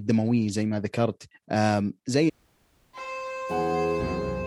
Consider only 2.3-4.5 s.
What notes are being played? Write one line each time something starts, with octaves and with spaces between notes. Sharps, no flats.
C5
E2 E3 G#4 F#5
C2 F#2 C3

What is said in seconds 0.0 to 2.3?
الدمويه زي ما ذكرت. زي